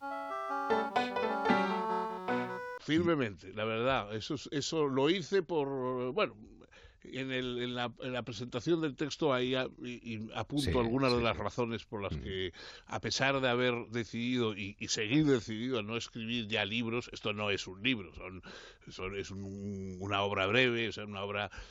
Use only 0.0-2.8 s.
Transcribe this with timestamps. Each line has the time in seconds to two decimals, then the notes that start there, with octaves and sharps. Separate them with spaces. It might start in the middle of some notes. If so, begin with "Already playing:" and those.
Already playing: C#4
0.11 E5
0.30 G4
0.50 C#4
0.70 G3 A3 A4
0.89 G3
0.96 B3 B4
1.09 G3
1.16 B4
1.22 A3 A4
1.29 C#4
1.45 A4
1.49 F#3 G3 G4
1.69 A3
1.89 F#3
2.09 F#3
2.28 B2 B3 B4
2.48 B4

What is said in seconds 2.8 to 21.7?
Firmemente, la verdad. Eso, eso lo hice por, bueno, en, el, en, la, en, la, presentación del texto ahí y, apunto algunas de las razones por las mm. que, a pesar de haber decidido y, seguir decidido a no escribir ya libros, esto no es un libro, son, son es una obra breve, es una obra